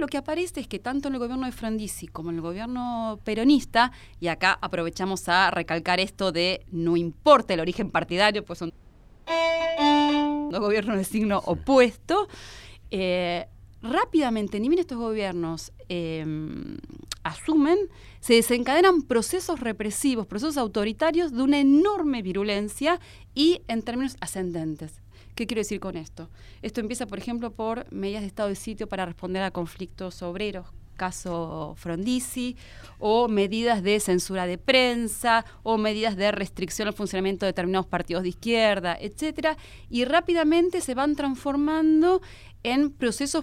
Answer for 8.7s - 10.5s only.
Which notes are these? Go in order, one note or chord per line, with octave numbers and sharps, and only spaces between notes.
E4
D4